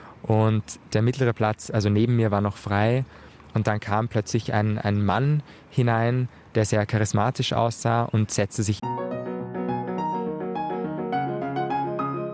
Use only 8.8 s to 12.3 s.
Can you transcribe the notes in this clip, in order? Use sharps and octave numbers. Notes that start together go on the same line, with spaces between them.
B2 A#5
F#3 B3 C#5
B2 D#5
F#3 B3
B2
F#3 B3
B2 G#5
F#3 B3
D#3 A#5
F#3 A#3
D#3
F#3 A#3
D#3 G#5
F#3 A#3
D#3
F#3 A#3
C#3 F#5
F3 G#3
C#3 F5
F3 G#3 F#5
C#3 G#5
F3 G#3
C#3 D#6
F3 G#3